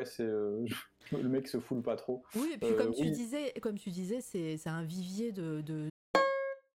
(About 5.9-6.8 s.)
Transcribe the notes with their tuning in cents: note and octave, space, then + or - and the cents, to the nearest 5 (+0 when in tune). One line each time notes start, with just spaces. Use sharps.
C#5 -35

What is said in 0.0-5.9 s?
c'est. euh, Le mec se foule pas trop. Oui, et puis Euh, comme tu oui. disais, comme tu disais, c'est un vivier de, de,